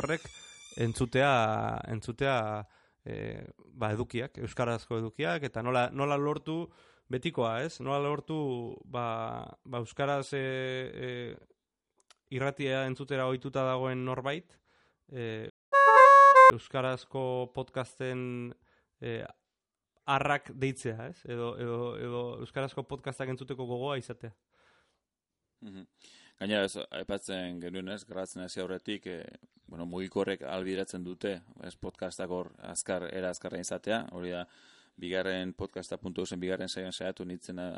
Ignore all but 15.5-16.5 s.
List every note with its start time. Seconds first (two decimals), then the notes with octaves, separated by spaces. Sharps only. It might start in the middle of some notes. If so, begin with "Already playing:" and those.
15.73 C#5
15.87 A4
15.96 C5
16.04 C#5
16.35 C5